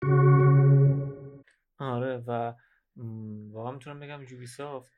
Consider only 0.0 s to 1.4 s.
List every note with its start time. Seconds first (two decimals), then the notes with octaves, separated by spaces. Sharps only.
0.02 C#3 F#4
0.40 C#3